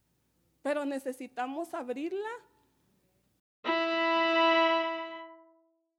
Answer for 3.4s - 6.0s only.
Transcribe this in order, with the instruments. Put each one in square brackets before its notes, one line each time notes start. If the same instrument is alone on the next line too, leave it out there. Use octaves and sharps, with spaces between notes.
[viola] E4 B5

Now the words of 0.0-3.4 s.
Pero necesitamos abrirla.